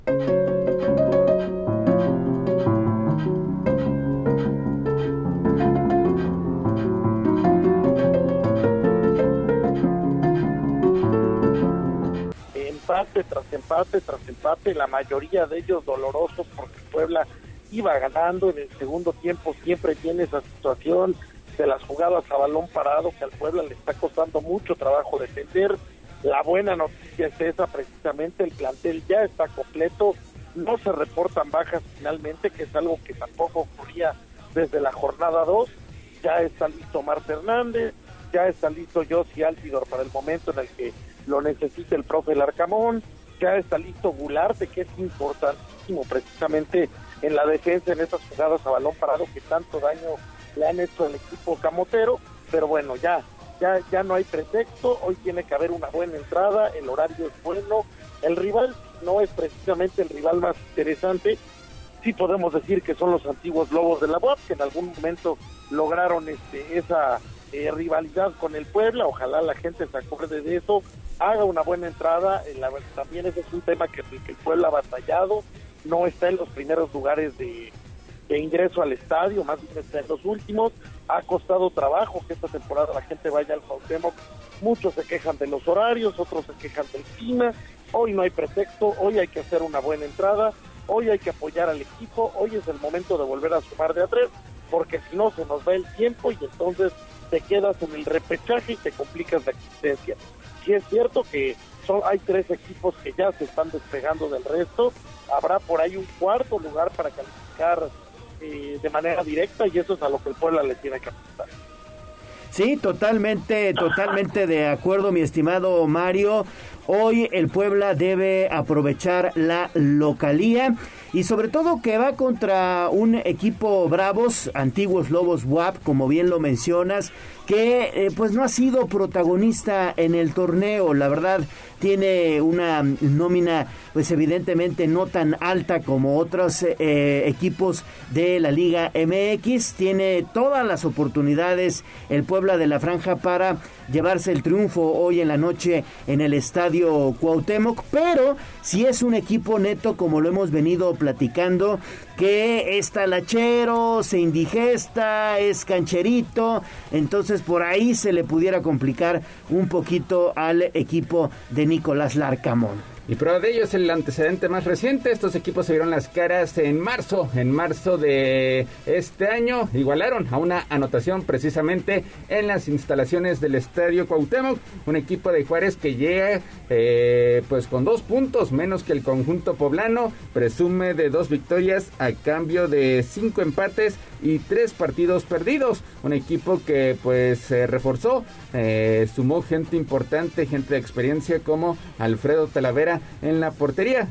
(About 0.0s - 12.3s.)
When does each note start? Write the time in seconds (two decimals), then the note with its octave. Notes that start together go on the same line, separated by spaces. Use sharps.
0.07 C#3 C5
0.27 F#3 C#5
0.47 F#3 C#5
0.67 F#3 C5
0.82 C#5
0.87 C#2
0.97 D#5
1.07 F#3 C#5
1.27 F#3 D#5
1.47 F#3
1.67 A2
1.87 F3 C#5
2.07 C3
2.27 C3
2.47 F#3 C#5
2.66 A2
2.87 A2
3.07 D#3
3.26 F#3
3.46 F#2
3.66 C#2 C5
3.86 C#2
4.06 C#3
4.26 C#2 A#4
4.45 C#2
4.65 C#2
4.85 C#3 A4
5.05 C#3
5.25 F2
5.45 C#2 A4
5.60 C#2 F4
5.75 F4
5.85 C#2
5.90 F4
6.05 F2 F#4
6.24 F2
6.45 C3
6.65 A2
6.85 F#3
7.04 A2
7.25 F#3 D#4
7.44 F2 F4
7.64 F#3 F#4
7.84 C3 C#5
7.99 C#5
8.04 F2
8.14 C5
8.24 C3 C#5
8.43 A2 C#5
8.63 A2 A#4
8.83 F3 A4
9.03 C#2 A4
9.19 C#2 C5
9.44 C#2
9.49 A#4
9.63 C#2 F4
9.83 F3
10.03 C#3
10.22 D#3 F4
10.43 C#2
10.63 C#2
10.82 F#3 F#4
11.03 A2
11.12 A4
11.22 F#3
11.42 C#2 A4
11.62 F3
11.82 C3
12.02 F2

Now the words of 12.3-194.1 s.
empate tras empate tras empate, la mayoría de ellos dolorosos porque Puebla iba ganando en el segundo tiempo, siempre tiene esa situación de las jugadas a balón parado que al Puebla le está costando mucho trabajo defender. La buena noticia es esa, precisamente el plantel ya está completo, no se reportan bajas finalmente, que es algo que tampoco ocurría desde la jornada 2. Ya está listo Mar Hernández, ya está listo Josi Altidor para el momento en el que lo necesite el profe Larcamón, ya está listo Gularte, que es importantísimo precisamente en la defensa en esas jugadas a balón parado que tanto daño le han hecho al equipo camotero, pero bueno, ya, ya, ya no hay pretexto, hoy tiene que haber una buena entrada, el horario es bueno, el rival no es precisamente el rival más interesante, sí podemos decir que son los antiguos lobos de la voz que en algún momento lograron este esa eh, rivalidad con el Puebla, ojalá la gente se acuerde de eso, haga una buena entrada, eh, la, también ese es un tema que, el Puebla ha batallado, no está en los primeros lugares de, de ingreso al estadio, más bien está en los últimos, ha costado trabajo que esta temporada la gente vaya al Cuauhtémoc, muchos se quejan de los horarios, otros se quejan del clima, hoy no hay pretexto, hoy hay que hacer una buena entrada, hoy hay que apoyar al equipo, hoy es el momento de volver a sumar de a tres, porque si no se nos va el tiempo y entonces te quedas en el repechaje y te complicas la existencia. Sí es cierto que son, hay tres equipos que ya se están despegando del resto, habrá por ahí un cuarto lugar para calificar eh, de manera directa y eso es a lo que el pueblo le tiene que apuntar. Sí, totalmente, totalmente de acuerdo, mi estimado Mario. Hoy el Puebla debe aprovechar la localía y sobre todo que va contra un equipo Bravos, antiguos Lobos WAP, como bien lo mencionas, que eh, pues no ha sido protagonista en el torneo, la verdad tiene una nómina pues evidentemente no tan alta como otros eh, equipos de la Liga MX, tiene todas las oportunidades el Puebla de la Franja para llevarse el triunfo hoy en la noche en el estadio Cuauhtémoc, pero si es un equipo neto como lo hemos venido platicando, que es talachero, se indigesta, es cancherito, entonces por ahí se le pudiera complicar un poquito al equipo de Nicolás Larcamón. Y prueba de ello es el antecedente más reciente. Estos equipos se vieron las caras en marzo, en marzo de este año. Igualaron a una anotación precisamente en las instalaciones del Estadio Cuauhtémoc. Un equipo de Juárez que llega eh, pues con dos puntos menos que el conjunto poblano. Presume de dos victorias a cambio de cinco empates y tres partidos perdidos. Un equipo que pues se reforzó, eh, sumó gente importante, gente de experiencia como Alfredo Talavera en la portería.